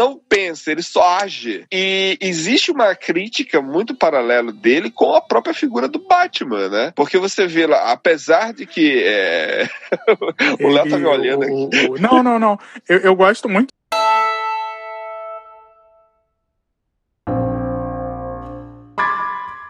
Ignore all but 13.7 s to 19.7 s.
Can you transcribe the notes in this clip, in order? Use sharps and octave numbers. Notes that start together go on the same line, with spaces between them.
A4 E5
A#1 C4
B5 C6 D6 G#6 A6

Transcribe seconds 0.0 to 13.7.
não pensa, ele só age. E existe uma crítica muito paralela dele com a própria figura do Batman, né? Porque você vê lá, apesar de que é... o Léo tá me olhando aqui. O, o, não, não, não. Eu, eu gosto muito